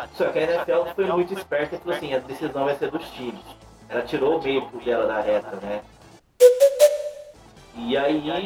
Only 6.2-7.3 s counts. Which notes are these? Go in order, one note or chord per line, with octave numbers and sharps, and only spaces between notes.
B4
C#5
D5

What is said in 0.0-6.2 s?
Só que a NFL foi muito esperta e falou assim, a decisão vai ser dos times. Ela tirou o meio dela da reta, né?